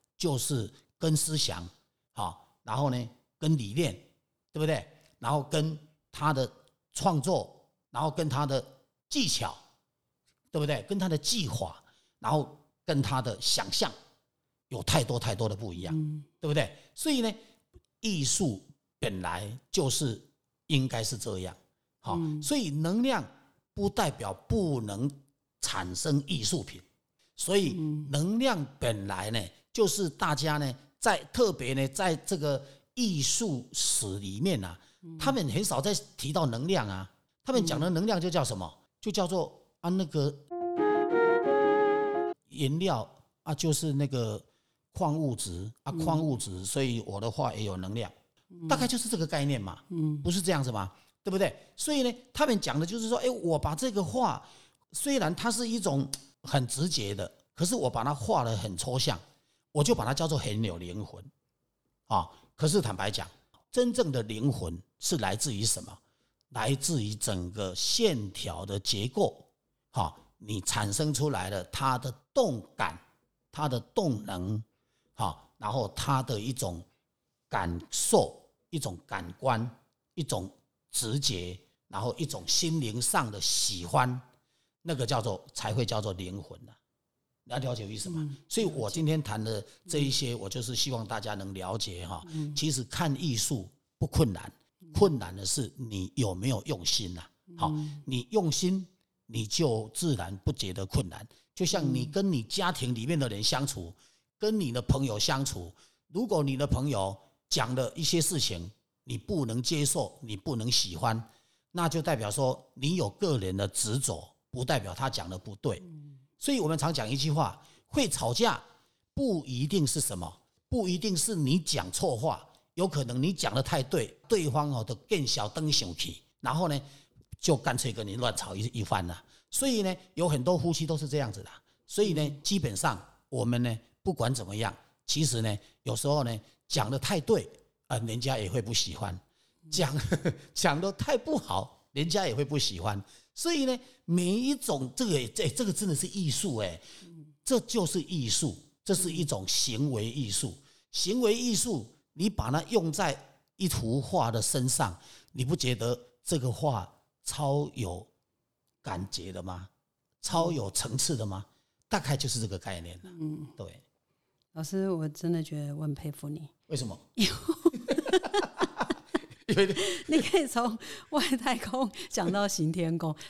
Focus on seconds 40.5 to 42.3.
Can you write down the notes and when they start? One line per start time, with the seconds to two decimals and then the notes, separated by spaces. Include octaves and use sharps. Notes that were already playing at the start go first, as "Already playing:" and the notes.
Already playing: F4
40.61 F4
40.78 D#4 G#4
40.95 F4
41.12 F#4 A#4
41.29 F4
41.46 C#4 G#4
41.64 D#4
42.15 F4